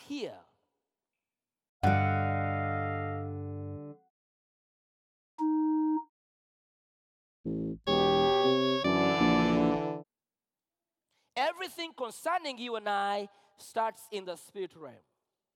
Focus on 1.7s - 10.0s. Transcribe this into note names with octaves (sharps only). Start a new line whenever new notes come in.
G2 D3 G3 A4 D#5 F5 F#5
D#4
A1
E1 B2 G4 C#5
C3
F#2 D3 E3 D5
A#1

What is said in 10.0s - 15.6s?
Everything concerning you and I starts in the spirit realm.